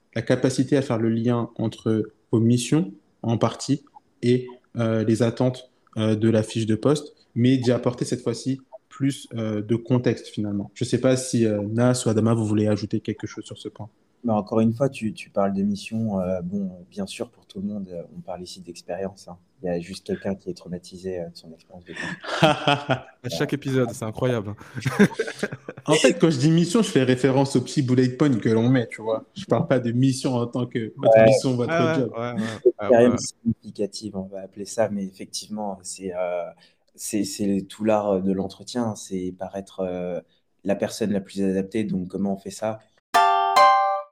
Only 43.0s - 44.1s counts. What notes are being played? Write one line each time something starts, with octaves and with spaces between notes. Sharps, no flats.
G4 F5 A5
D5 G5 C6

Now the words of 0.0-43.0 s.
la capacité à faire le lien entre vos missions en partie et les attentes de la fiche de poste, mais d'y apporter cette fois-ci plus euh, de contexte finalement. Je ne sais pas si euh, Nas ou Adama, vous voulez ajouter quelque chose sur ce point. Mais encore une fois, tu, tu parles de mission. Euh, bon, bien sûr, pour tout le monde, on parle ici d'expérience. Hein. Il y a juste quelqu'un qui est traumatisé de son expérience de À chaque épisode, c'est incroyable. en fait, quand je dis mission, je fais référence au petit bullet point que l'on met, tu vois. Je parle pas de mission en tant que votre mission, votre job. Expérience significative, on va appeler ça, mais effectivement, c'est c'est tout l'art de l'entretien, c'est paraître euh, la personne la plus adaptée. Donc, comment on fait ça?